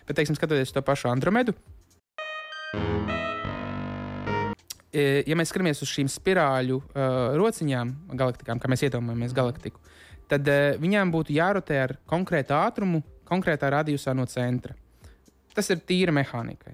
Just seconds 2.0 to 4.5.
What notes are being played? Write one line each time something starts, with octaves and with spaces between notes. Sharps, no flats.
D#5
G6
E2 G#2
D#5 E5
G1
G#2 A#4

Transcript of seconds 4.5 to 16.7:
ja mēs skatāmies uz šīm spirāļu uh, rociņām, galaktikām, kā mēs iedomājamies galaktiku, tad uh, viņām būtu jārotē ar konkrētu ātrumu, konkrētā radiusā no centra. Tas ir tīra mehānika.